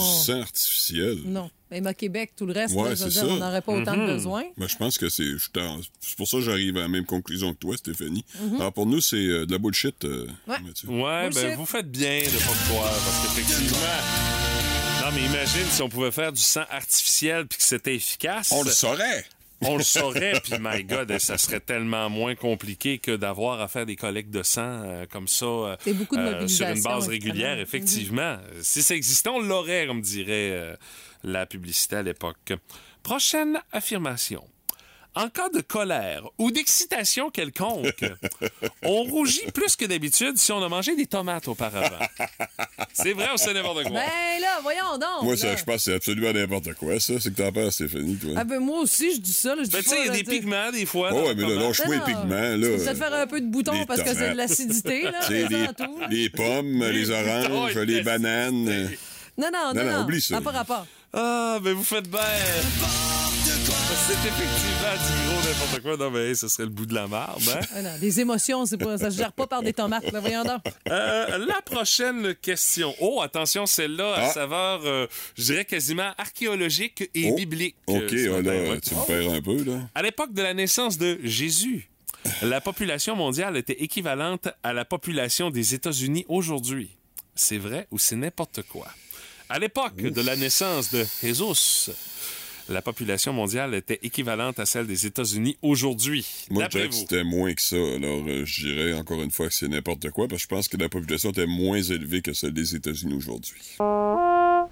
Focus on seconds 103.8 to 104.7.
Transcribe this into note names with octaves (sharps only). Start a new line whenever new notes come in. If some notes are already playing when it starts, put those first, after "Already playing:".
Already playing: G#3
F4